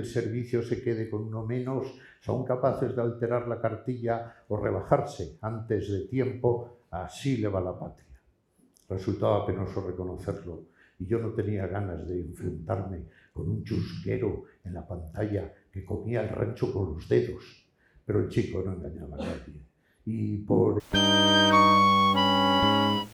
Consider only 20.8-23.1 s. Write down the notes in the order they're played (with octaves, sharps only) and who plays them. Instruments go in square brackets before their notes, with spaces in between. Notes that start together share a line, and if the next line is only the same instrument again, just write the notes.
[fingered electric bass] G2 [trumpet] D#4 [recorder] G6
[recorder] C#6
[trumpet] C#4 [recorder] B5
[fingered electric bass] G#2